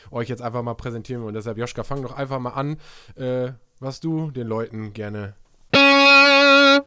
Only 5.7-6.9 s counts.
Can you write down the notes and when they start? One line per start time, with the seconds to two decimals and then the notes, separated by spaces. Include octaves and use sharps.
5.75 C#4